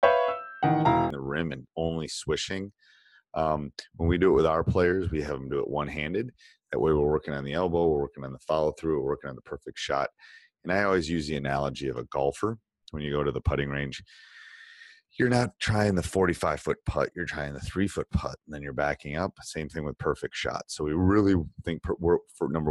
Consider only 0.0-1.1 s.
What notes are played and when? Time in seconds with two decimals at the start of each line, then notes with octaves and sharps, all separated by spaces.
0.03 B4 C#5 E5 F5 C#6 G6
0.28 E6
0.63 A1 D#3 F#5
0.85 E1 E4 F5 A#5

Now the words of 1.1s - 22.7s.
the rim and only swishing. Um, when we do it with our players, we have them do it one handed. That way, we're working on the elbow, we're working on the follow through, we're working on the perfect shot. And I always use the analogy of a golfer when you go to the putting range. You're not trying the 45 foot putt, you're trying the three foot putt, and then you're backing up. Same thing with perfect shots. So we really think per, for number